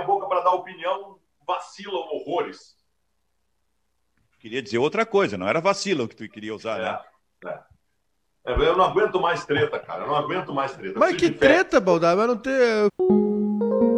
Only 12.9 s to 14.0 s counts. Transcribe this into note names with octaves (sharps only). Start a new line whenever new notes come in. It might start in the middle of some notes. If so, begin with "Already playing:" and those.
F#4
G#3 G#4
A#4
C5
A#3 A#4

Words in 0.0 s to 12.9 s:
a boca para dar opinião, vacilam horrores. Queria dizer outra coisa, não era vacilam que tu queria usar, é, né? É. É, eu não aguento mais treta, cara. Eu não aguento mais treta. Mas que treta, Baldar? Mas não ter... Eu